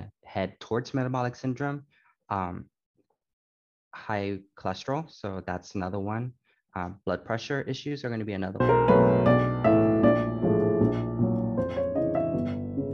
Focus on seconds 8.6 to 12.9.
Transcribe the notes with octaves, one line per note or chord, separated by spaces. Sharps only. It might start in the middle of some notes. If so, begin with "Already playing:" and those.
Already playing: B1 C5
A#4
B2 F#3 A3 B4
B1 D5
A2 E3 E5
A#1 D5
A2 F3 G#3
A#1
A#2 F#3
F2 C5
C#5
C#3 E3 D#5
E5
G1
C#3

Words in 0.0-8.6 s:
to head towards metabolic syndrome. Um, high cholesterol so that's another one. Um, blood pressure issues are going to be another